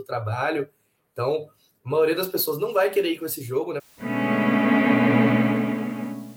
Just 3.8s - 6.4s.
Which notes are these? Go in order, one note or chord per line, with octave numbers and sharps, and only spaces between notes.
B2 D3 G#3 A3 B3 C#4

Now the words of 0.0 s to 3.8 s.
trabalho. Então, a maioria das pessoas não vai querer ir com esse jogo, né?